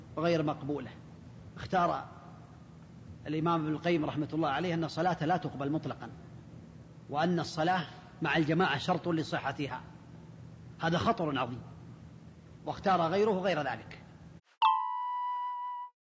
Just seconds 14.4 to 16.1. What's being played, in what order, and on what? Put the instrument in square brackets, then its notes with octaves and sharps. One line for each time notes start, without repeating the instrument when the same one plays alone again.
[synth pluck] A5 C6 [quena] B5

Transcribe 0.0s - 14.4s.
غير مقبولة. اختار الإمام ابن القيم رحمة الله عليه أن الصلاة لا تقبل مطلقا وأن الصلاة مع الجماعة شرط لصحتها. هذا خطر عظيم. واختار غيره غير ذلك.